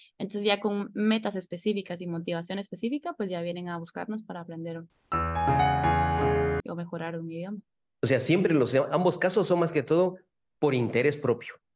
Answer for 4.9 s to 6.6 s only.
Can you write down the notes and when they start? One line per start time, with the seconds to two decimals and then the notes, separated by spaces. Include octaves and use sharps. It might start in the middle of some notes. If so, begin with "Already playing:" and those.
5.12 E2 E6
5.35 G#5
5.47 C#3 G#3
5.59 F#5
5.83 E2 G#5
6.18 C#3 G#3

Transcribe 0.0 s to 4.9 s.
Entonces ya con metas específicas y motivación específica, pues ya vienen a buscarnos para aprender